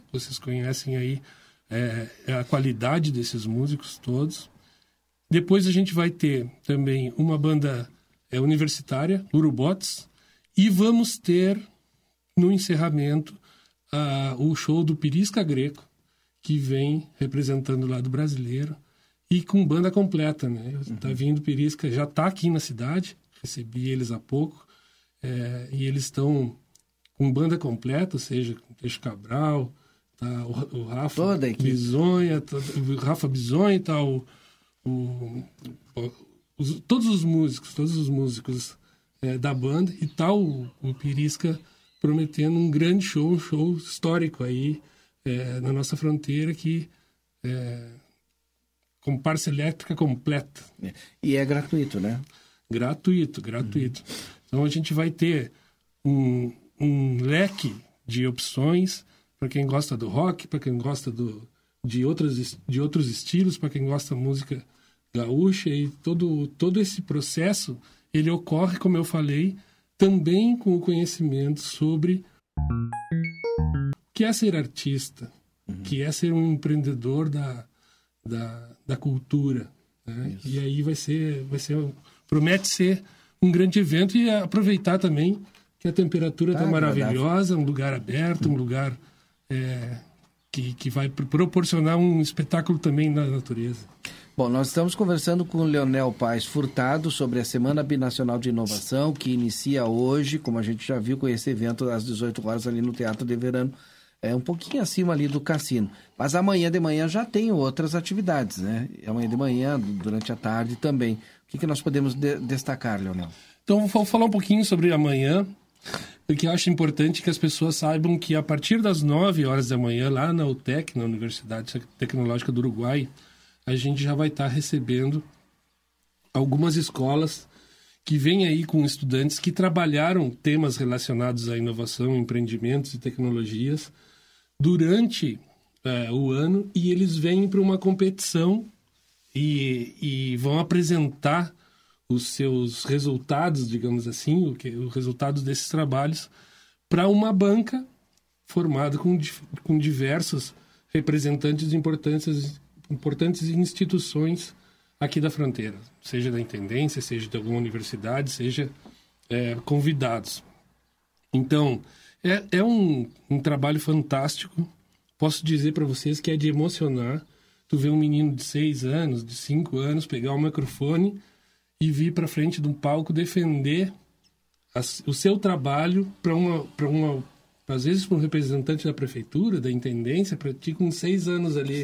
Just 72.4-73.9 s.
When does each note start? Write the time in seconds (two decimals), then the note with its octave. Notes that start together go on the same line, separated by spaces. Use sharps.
72.57 D2
72.70 A#2
72.93 G#5
73.12 E3
73.24 C#7
73.44 A#4
73.58 D#2
73.74 C#3